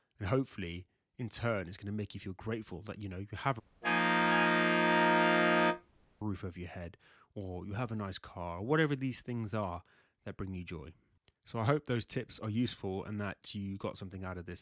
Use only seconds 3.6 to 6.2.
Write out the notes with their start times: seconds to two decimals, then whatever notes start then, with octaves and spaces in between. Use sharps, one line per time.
3.84 F3 A#3 D#4 G#5
4.30 G#5